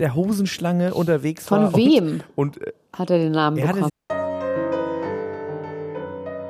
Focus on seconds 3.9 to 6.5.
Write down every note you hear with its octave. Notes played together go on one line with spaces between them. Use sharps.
F#2 D#5
C5
E3
B4
G2 A4
A4
D#3
A4
F#2 B4
D#5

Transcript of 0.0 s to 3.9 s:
der Hosenschlange unterwegs Von war. wem? Und, und äh, Hat er den Namen er hatte bekommen?